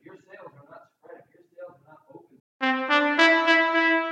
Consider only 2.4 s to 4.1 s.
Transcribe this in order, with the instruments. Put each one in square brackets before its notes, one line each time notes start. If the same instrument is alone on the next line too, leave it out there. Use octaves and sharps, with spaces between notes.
[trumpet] C4
D4
E4
E4
E4